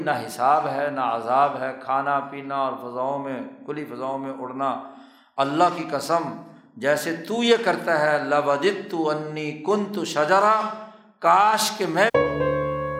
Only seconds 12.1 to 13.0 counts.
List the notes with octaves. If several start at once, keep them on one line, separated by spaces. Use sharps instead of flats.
D2 C#5
D2
C5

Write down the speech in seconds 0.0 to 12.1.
نہ حساب ہے، نہ عذاب ہے، کھانا پینا اور فضاؤں میں، کھلی فضاؤں میں اڑنا اللہ کی قسم، جیسے تو یہ کرتا ہے لبدت تو انی کن تو شجرا، کاش کہ میں